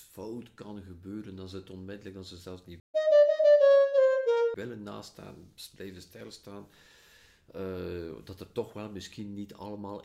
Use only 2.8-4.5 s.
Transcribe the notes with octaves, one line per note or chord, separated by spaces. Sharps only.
D#5
D5
D#5
D5
C#5
C#5
C5
A#4